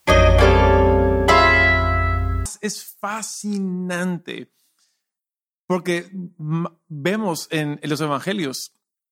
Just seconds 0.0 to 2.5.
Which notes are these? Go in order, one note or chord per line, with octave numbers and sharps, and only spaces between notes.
A1 F2 F#3 D4 D#4 D#5 G#6
C3 G3 A#3 C#4 A4 F5
F4 G#4 E5 F5 B5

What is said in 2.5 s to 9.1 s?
Es fascinante porque vemos en, en, los evangelios